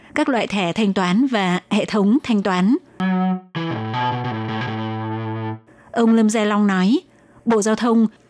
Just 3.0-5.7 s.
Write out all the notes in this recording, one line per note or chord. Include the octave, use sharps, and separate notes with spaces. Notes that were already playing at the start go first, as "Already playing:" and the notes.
Already playing: F#3
E3
B2
A2
B2
B2
B2
A2
A2
B2
A2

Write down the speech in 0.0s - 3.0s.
các loại thẻ thanh toán và hệ thống thanh toán.